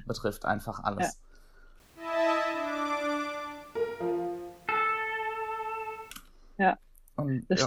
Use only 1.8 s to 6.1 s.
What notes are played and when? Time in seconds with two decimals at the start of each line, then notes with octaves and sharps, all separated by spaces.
1.95 E4 D#5 E5 A5
2.52 D4 D6
3.75 A#4
4.00 F3
4.69 A4